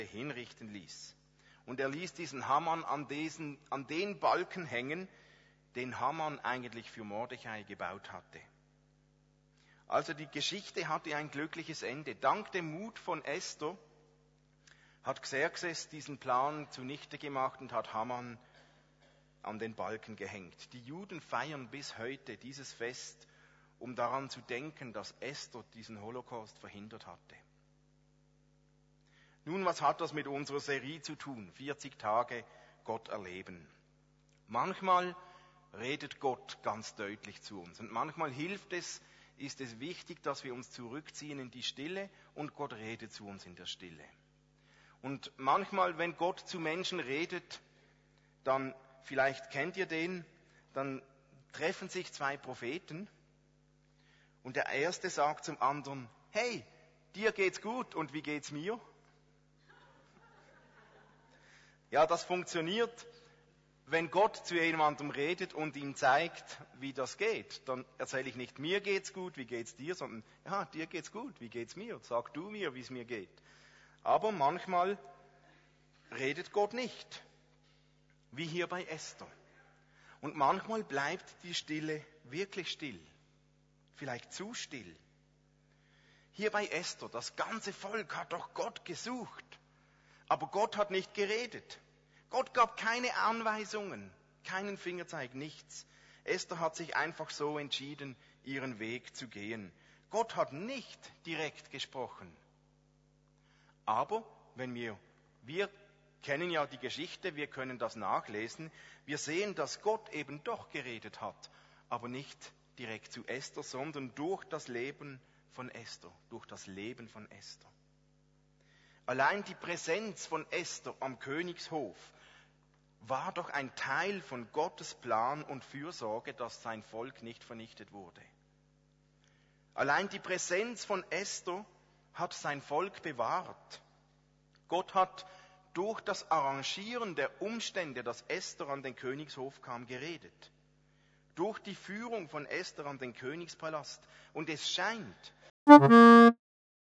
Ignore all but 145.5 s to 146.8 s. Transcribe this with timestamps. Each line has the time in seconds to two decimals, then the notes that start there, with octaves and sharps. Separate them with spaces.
145.69 D4
145.79 C#3
145.88 A#3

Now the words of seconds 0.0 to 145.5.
hinrichten ließ. Und er ließ diesen Haman an, diesen, an den Balken hängen, den Haman eigentlich für Mordechai gebaut hatte. Also die Geschichte hatte ein glückliches Ende. Dank dem Mut von Esther hat Xerxes diesen Plan zunichte gemacht und hat Haman an den Balken gehängt. Die Juden feiern bis heute dieses Fest, um daran zu denken, dass Esther diesen Holocaust verhindert hatte. Nun, was hat das mit unserer Serie zu tun? 40 Tage Gott erleben. Manchmal redet Gott ganz deutlich zu uns und manchmal hilft es, ist es wichtig, dass wir uns zurückziehen in die Stille und Gott redet zu uns in der Stille. Und manchmal, wenn Gott zu Menschen redet, dann, vielleicht kennt ihr den, dann treffen sich zwei Propheten und der erste sagt zum anderen, hey, dir geht's gut und wie geht's mir? Ja, das funktioniert, wenn Gott zu jemandem redet und ihm zeigt, wie das geht. Dann erzähle ich nicht, mir geht's gut, wie geht's dir, sondern, ja, dir geht's gut, wie geht's mir? Sag du mir, wie es mir geht. Aber manchmal redet Gott nicht, wie hier bei Esther. Und manchmal bleibt die Stille wirklich still, vielleicht zu still. Hier bei Esther, das ganze Volk hat doch Gott gesucht. Aber Gott hat nicht geredet. Gott gab keine Anweisungen, keinen Fingerzeig, nichts. Esther hat sich einfach so entschieden, ihren Weg zu gehen. Gott hat nicht direkt gesprochen. Aber wenn wir, wir kennen ja die Geschichte, wir können das nachlesen, wir sehen, dass Gott eben doch geredet hat, aber nicht direkt zu Esther, sondern durch das Leben von Esther, durch das Leben von Esther. Allein die Präsenz von Esther am Königshof war doch ein Teil von Gottes Plan und Fürsorge, dass sein Volk nicht vernichtet wurde. Allein die Präsenz von Esther hat sein Volk bewahrt. Gott hat durch das Arrangieren der Umstände, dass Esther an den Königshof kam, geredet. Durch die Führung von Esther an den Königspalast. Und es scheint,